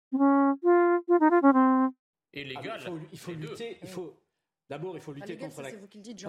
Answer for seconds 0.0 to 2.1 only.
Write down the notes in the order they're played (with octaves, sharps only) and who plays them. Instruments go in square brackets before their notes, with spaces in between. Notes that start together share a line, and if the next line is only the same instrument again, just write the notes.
[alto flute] C4
C#4
F4
F4
D#4
F4
C#4
C4